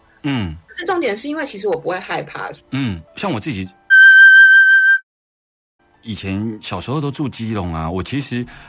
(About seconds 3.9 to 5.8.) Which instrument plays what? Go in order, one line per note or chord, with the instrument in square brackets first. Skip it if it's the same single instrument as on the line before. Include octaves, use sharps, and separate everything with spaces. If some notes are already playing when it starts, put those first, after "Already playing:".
Already playing: [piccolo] G6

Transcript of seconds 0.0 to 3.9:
嗯这重点是因为其实我不会害怕，嗯，像我自己